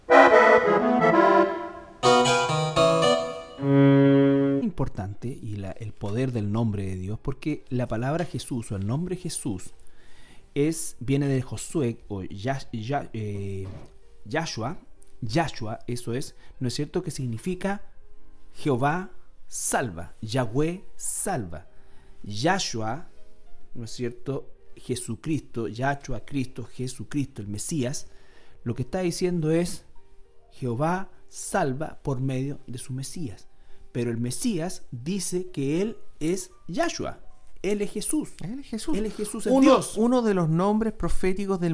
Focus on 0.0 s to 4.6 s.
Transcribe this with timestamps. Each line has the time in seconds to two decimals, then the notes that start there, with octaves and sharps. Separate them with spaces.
0.11 C#4 F4 B4 D#5 E5 G5
0.32 A3 A#3 A4 B4 D#5 E5
0.64 E3 F3 G3 G#3 G#4
0.80 A3 B3
1.00 E3 F3 A#3 A4 E5
1.12 G3 E4 F4
2.03 B3 D#4 F#4 B4 F5
2.25 B4 F5 G5 G#5 B5
2.49 D#3
2.76 E3 C#4 D#6
3.02 B3 D5
3.63 C#3